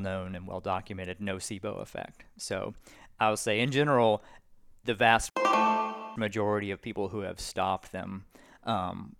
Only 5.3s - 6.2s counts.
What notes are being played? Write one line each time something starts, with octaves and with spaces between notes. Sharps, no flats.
C5
G4
A3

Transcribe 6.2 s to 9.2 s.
majority of people who have stopped them um,